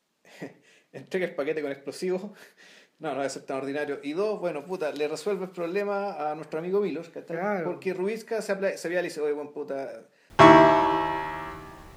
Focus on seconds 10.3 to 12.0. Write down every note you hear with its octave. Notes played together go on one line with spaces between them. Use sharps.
D#2 E4 C#6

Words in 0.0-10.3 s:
entrega el paquete con explosivos. No, no debe ser tan ordinario. Y dos, bueno, puta, le resuelve el problema a nuestro amigo Milos, ¿cachai? Porque Rubizka se, se había y dice, oye, buen puta,